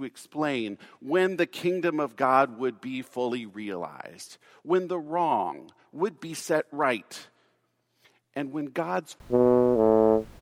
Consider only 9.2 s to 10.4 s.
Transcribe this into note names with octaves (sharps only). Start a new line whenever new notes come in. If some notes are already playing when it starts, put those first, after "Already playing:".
B2
A2